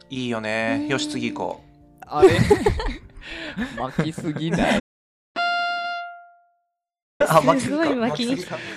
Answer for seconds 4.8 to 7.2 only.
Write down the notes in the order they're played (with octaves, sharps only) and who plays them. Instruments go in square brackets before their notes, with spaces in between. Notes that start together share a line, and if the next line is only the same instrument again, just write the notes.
[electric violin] F5